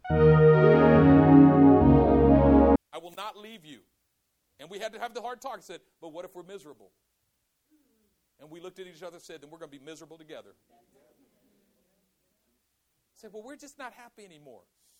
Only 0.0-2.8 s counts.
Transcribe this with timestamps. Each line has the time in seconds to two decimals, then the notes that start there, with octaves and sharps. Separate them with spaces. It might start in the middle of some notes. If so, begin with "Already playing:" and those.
0.04 F#5
0.10 D#2 D#3 A#4 D#5
0.53 F#4 A#4
0.62 D#4 G#4
0.73 C#4 F#4
0.84 A#3 D#4
0.95 F#2 D#3 C#4 F#4
1.17 D#4 G#4
1.80 C#2 C#3 A#3 D#4
2.02 A#3 D#4
2.24 G#3 C#4
2.45 G#3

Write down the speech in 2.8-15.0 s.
I will not leave you. And we had to have the hard talk. I said, but what if we're miserable? And we looked at each other and said, then we're going to be miserable together. I said, well, we're just not happy anymore.